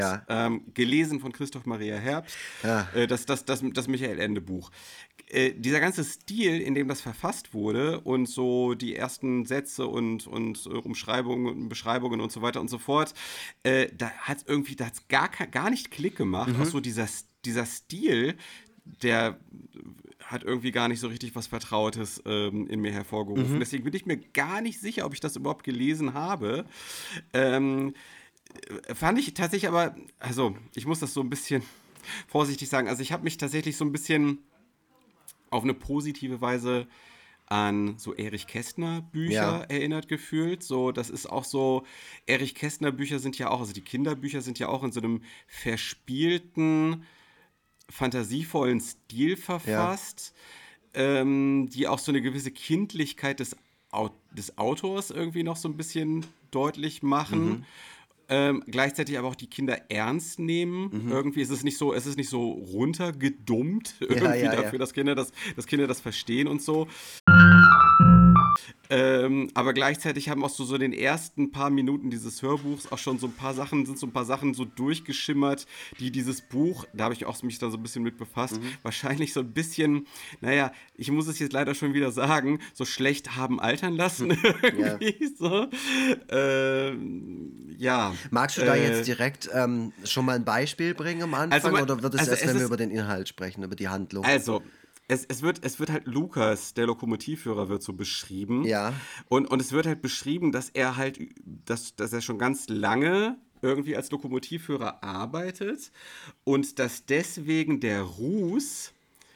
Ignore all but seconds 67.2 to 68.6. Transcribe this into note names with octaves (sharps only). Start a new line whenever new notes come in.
G2 F3 F6
G6
F6
E6
D6
E6
C2 A#2 F3
D6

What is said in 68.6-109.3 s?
Ähm, aber gleichzeitig haben auch so, so in den ersten paar Minuten dieses Hörbuchs auch schon so ein paar Sachen, sind so ein paar Sachen so durchgeschimmert, die dieses Buch, da habe ich auch mich da so ein bisschen mit befasst, Mhm. wahrscheinlich so ein bisschen, naja, ich muss es jetzt leider schon wieder sagen, so schlecht haben altern lassen. irgendwie so. Ähm, ja. Magst du da Äh, jetzt direkt ähm, schon mal ein Beispiel bringen am Anfang Also man- oder wird es also erst, es wenn wir über den Inhalt sprechen, über die Handlung? Also, es, es, wird, es wird halt Lukas, der Lokomotivführer, wird so beschrieben. Ja. Und, und es wird halt beschrieben, dass er halt, dass, dass er schon ganz lange irgendwie als Lokomotivführer arbeitet und dass deswegen der Ruß,